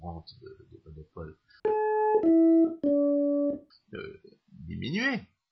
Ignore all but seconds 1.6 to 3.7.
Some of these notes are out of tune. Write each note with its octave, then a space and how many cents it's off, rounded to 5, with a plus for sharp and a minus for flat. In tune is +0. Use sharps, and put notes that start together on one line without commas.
A4 -45
E4 -5
D4 -40